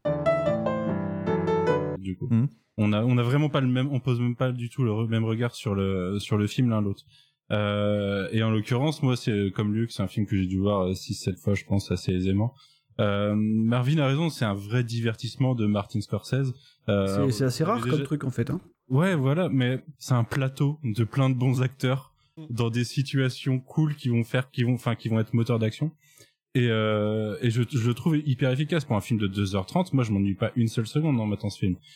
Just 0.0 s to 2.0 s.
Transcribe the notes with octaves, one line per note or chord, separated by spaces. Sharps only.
E2 D3 D5
E5
A2 E3 D5
C5
G2 E3
F#2 E3 A4
A4
F#2 D3 B4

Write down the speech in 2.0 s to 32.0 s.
Du coup, Mhm. on a on a vraiment pas le même, on pose même pas du tout le même regard sur le sur le film l'un l'autre. Euh, et en l'occurrence, moi, c'est comme Luc, c'est un film que j'ai dû voir 6-7 fois, je pense, assez aisément. Euh, Marvin a raison, c'est un vrai divertissement de Martin Scorsese. Euh, C'est- assez rare comme truc en fait. Hein. Ouais, voilà, mais c'est un plateau de plein de bons acteurs dans des situations cool qui vont faire, qui vont, enfin, qui vont être moteurs d'action. Et, euh, et je, je le trouve hyper efficace pour un film de 2h30. Moi, je m'ennuie pas une seule seconde en matant ce film,